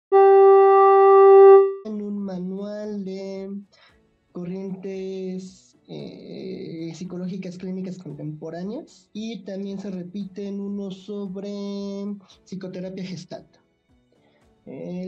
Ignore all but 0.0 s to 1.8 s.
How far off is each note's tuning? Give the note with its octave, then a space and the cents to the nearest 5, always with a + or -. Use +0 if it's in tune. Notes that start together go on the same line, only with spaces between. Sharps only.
G4 -5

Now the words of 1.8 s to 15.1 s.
en un manual de corrientes eh, psicológicas clínicas contemporáneas y también se repite en uno sobre psicoterapia gestalt. Eh,